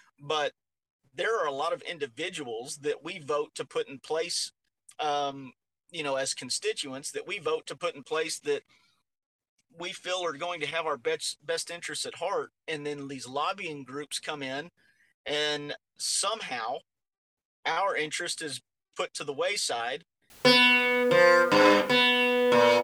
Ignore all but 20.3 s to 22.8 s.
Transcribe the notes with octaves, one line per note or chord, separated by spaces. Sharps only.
B3
F3
G2
B3
A#2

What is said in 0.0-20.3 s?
but there are a lot of individuals that we vote to put in place, um, you know, as constituents that we vote to put in place that, we feel are going to have our best best interests at heart. And then these lobbying groups come in and somehow our interest is put to the wayside